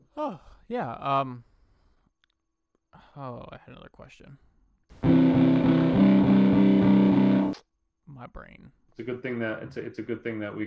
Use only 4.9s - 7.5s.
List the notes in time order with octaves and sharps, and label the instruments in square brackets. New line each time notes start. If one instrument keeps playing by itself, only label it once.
[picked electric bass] C3 E3 C4
C3 E3 C4
C3 E3 C4
C3 G3 D4
C3 G3 D4
C3 G3 D4
C3 G3 D4
C3 G3 D4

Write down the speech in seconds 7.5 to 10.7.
My brain it's a good thing that it's a, it's a good thing that we